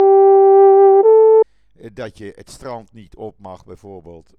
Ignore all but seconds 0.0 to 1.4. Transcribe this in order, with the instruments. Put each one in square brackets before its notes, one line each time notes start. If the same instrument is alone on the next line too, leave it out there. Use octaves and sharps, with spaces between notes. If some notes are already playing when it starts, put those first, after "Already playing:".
Already playing: [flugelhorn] G4
A4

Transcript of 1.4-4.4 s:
Eh, dat je het strand niet op mag, bijvoorbeeld.